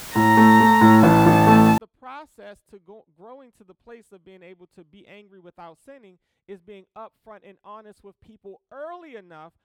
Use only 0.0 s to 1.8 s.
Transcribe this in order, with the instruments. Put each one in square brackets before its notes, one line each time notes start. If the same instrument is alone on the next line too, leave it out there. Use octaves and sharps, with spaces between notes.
[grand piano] A2 [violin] A#5
[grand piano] A3
A3
A2
[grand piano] A1 [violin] A5
[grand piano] A1
A3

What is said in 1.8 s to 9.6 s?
the process to go, growing to the place of being able to be angry without sinning is being upfront and honest with people early enough